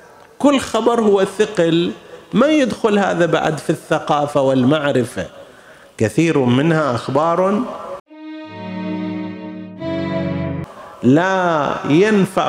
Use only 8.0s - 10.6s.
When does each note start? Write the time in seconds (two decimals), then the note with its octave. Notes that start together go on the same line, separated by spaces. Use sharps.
8.13 D#4
8.46 G#2 F#3 A3
9.79 F#2 C#3 E3 E4